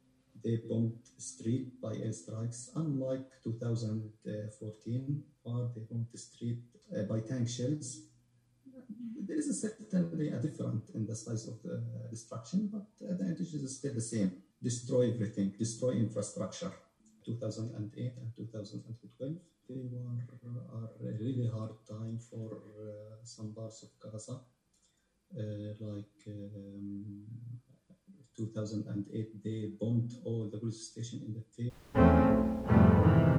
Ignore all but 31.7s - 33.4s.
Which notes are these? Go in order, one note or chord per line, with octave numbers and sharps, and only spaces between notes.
E2 F3 A3 C4 C#4
B1
F2 G#2 B2 G3 A3 B3
C3 D#3 E3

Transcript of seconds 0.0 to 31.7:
they bombed street by airstrikes unlike 2014 where they bombed the street by tank shells there is a certainly a difference in the size of the destruction, but uh, the intention is still the same. Destroy everything, destroy infrastructure. 2008 and 2012, they were a really hard time for uh, some parts of Gaza. Uh, like um, 2008, they bombed all the police station in the